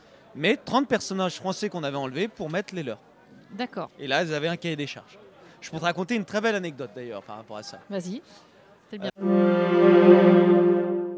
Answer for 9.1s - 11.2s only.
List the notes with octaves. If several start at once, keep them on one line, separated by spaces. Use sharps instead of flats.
F3 G3